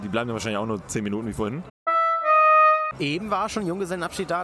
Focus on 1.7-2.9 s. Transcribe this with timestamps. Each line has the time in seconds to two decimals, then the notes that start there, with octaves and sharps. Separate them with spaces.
1.87 E5
2.24 D#5